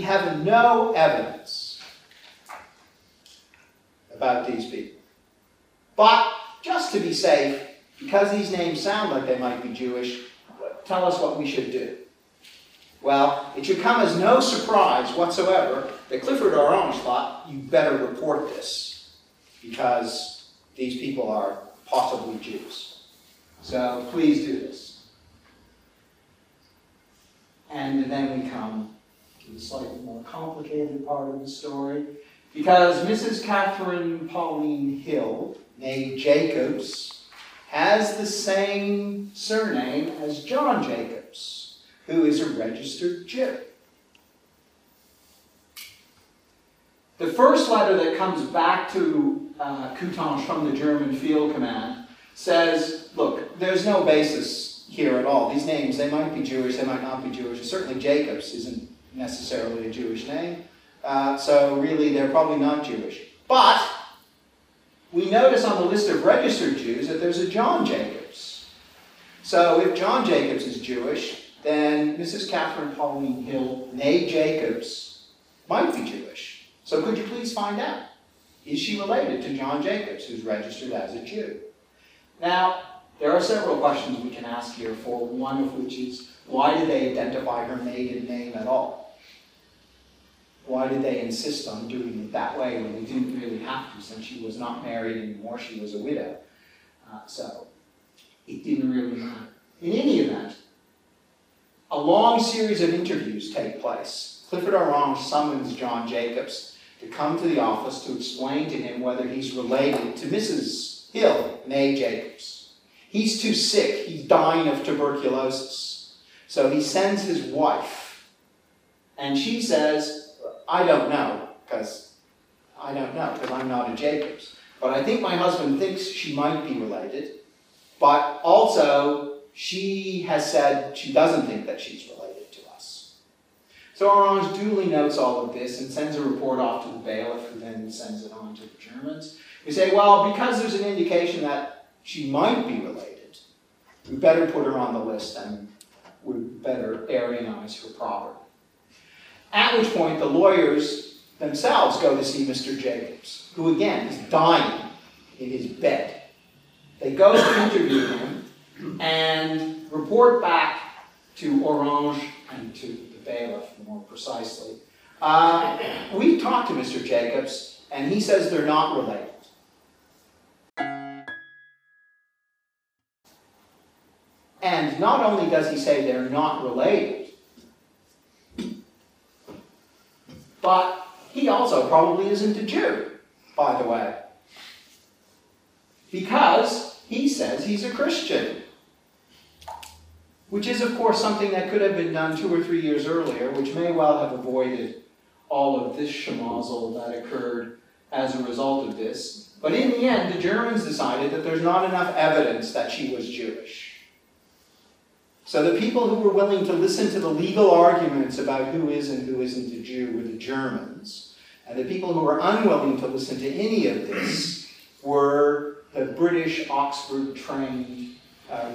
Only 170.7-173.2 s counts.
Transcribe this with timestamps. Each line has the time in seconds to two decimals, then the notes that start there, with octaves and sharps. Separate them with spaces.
170.77 C#3 F5 F#5 G#6 B6
171.28 G#6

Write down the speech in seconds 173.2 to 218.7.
And not only does he say they're not related, but he also probably isn't a Jew, by the way. Because he says he's a Christian. Which is, of course, something that could have been done two or three years earlier, which may well have avoided all of this schmozzle that occurred as a result of this. But in the end, the Germans decided that there's not enough evidence that she was Jewish. So the people who were willing to listen to the legal arguments about who is and who isn't a Jew were the Germans. And the people who were unwilling to listen to any of this were the British Oxford trained uh,